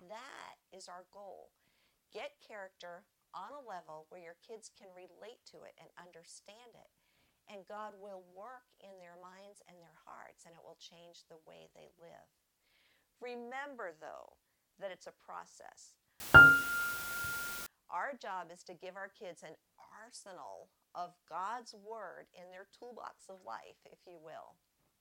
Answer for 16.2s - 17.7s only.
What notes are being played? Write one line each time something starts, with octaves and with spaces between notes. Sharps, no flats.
F6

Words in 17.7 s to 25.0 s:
Our job is to give our kids an arsenal of God's Word in their toolbox of life, if you will.